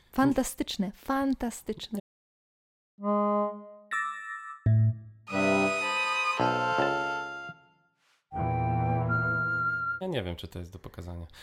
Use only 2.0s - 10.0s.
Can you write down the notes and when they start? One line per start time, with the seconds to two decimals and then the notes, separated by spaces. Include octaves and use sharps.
3.00 G#3
3.91 D6 E6 A6 A#6
4.66 A2
5.31 G2 C3 G3 B4 E5 D#6
5.83 C5 A5 B5
6.40 B1 A4 F5
6.78 C#2 A5
8.32 E2 A#2 E3 G5
9.09 F6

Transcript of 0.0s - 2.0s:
Fantastyczne, fantastyczne.